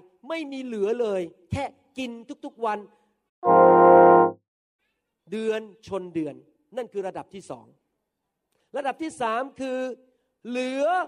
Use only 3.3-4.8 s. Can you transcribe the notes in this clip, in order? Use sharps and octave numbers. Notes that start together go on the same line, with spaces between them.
G#2 F3 C4 F4 A#4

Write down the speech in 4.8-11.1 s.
เดือนชนเดือนนั่นคือระดับที่สองระดับที่สามคือเหลือ